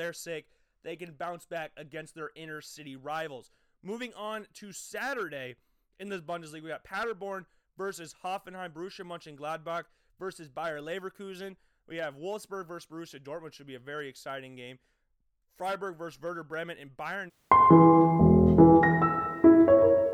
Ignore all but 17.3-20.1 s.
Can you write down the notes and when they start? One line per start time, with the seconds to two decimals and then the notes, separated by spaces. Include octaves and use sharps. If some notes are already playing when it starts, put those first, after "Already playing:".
17.51 C6
17.70 E3
18.19 E1
18.58 E3
18.83 A#6
19.02 E6
19.44 E4
19.68 C#5
19.82 A#4